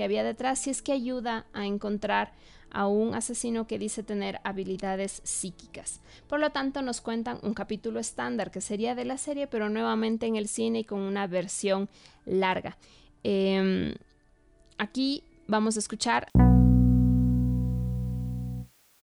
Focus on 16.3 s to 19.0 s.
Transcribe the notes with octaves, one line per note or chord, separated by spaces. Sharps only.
B1 B3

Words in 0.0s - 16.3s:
había detrás si es que ayuda a encontrar a un asesino que dice tener habilidades psíquicas. Por lo tanto, nos cuentan un capítulo estándar que sería de la serie, pero nuevamente en el cine y con una versión larga. Em, aquí vamos a escuchar